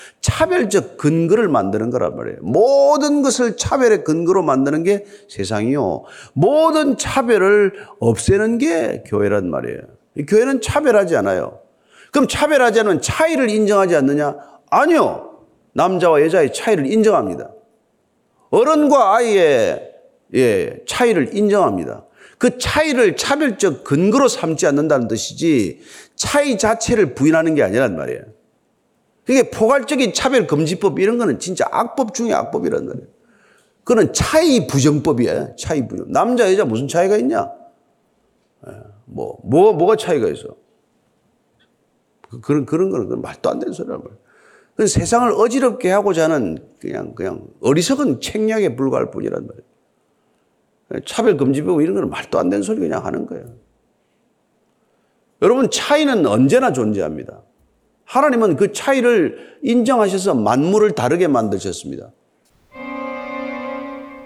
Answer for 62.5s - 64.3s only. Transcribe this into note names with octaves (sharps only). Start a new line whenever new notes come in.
B3 C#4 C5 D5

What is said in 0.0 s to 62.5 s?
차별적 근거를 만드는 거란 말이에요. 모든 것을 차별의 근거로 만드는 게 세상이요. 모든 차별을 없애는 게 교회란 말이에요. 교회는 차별하지 않아요. 그럼 차별하지 않으면 차이를 인정하지 않느냐? 아니요. 남자와 여자의 차이를 인정합니다. 어른과 아이의 예, 차이를 인정합니다. 그 차이를 차별적 근거로 삼지 않는다는 뜻이지 차이 자체를 부인하는 게 아니란 말이에요. 그게 포괄적인 차별금지법 이런 거는 진짜 악법 중에 악법이란 말이에요. 그는 차이 부정법이에요. 차이 부정. 남자, 여자 무슨 차이가 있냐? 예, 뭐, 뭐, 뭐가 차이가 있어? 그, 그런, 그런 거는 말도 안 되는 소리란 말이에요. 그 세상을 어지럽게 하고자 하는 그냥, 그냥 어리석은 책략에 불과할 뿐이란 말이에요. 예, 차별금지법 이런 거는 말도 안 되는 소리 그냥 하는 거예요. 여러분, 차이는 언제나 존재합니다. 하나님은 그 차이를 인정하셔서 만물을 다르게 만드셨습니다.